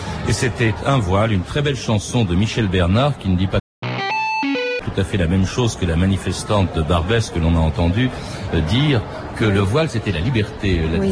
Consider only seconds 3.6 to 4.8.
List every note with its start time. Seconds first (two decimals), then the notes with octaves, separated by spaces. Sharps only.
3.83 B1
3.98 G4
4.11 A5
4.43 C#4
4.55 B4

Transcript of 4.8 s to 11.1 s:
tout à fait la même chose que la manifestante de Barbès que l'on a entendu euh, dire que le voile c'était la liberté, la Oui.